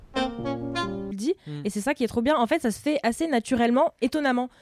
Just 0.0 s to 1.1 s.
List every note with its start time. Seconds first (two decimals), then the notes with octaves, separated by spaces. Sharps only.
0.15 A#3 C4
0.38 A#2
0.45 C#4
0.60 C#4
0.75 F4
0.82 G3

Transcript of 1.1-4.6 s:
le dis. Mm. Et c'est ça qui est trop bien. En fait, ça se fait assez naturellement, étonnamment.